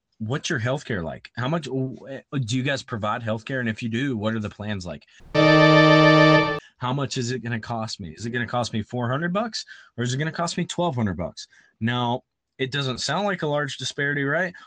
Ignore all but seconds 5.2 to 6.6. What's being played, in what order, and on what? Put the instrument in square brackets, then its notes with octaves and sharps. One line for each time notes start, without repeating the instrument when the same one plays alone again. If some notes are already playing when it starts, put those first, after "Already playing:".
[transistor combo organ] D#3 A4 D5